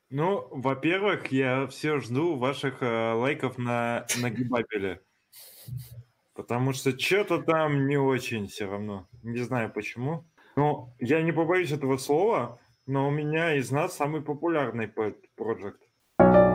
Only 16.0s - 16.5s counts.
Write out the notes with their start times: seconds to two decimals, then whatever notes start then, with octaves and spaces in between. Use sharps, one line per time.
16.20 B1 C#5
16.34 D5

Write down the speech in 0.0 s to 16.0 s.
Ну, во-первых, я все жду ваших э, лайков на, на Гибабеле. Потому что что-то там не очень все равно. Не знаю почему. Ну, я не побоюсь этого слова, но у меня из нас самый популярный проект.